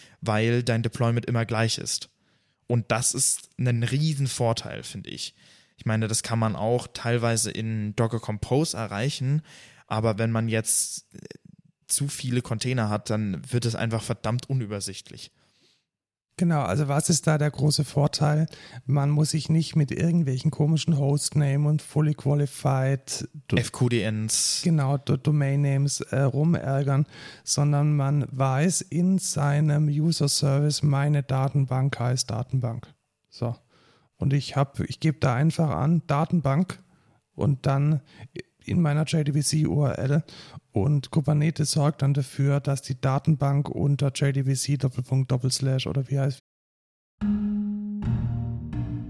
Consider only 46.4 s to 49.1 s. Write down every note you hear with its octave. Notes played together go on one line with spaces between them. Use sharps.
G#3
D#2 A#2
A#1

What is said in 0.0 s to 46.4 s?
weil dein Deployment immer gleich ist. Und das ist ein riesen Vorteil, finde ich. Ich meine, das kann man auch teilweise in Docker Compose erreichen, aber wenn man jetzt zu viele Container hat, dann wird es einfach verdammt unübersichtlich. Genau, also was ist da der große Vorteil? Man muss sich nicht mit irgendwelchen komischen Hostname und fully qualified FQDNs genau Domain Names äh, rumärgern, sondern man weiß in seinem User Service meine Datenbank heißt Datenbank. So. Und ich habe ich gebe da einfach an Datenbank und dann in meiner JDBC URL und Kubernetes sorgt dann dafür, dass die Datenbank unter JDBC Doppelpunkt Doppelslash oder wie heißt,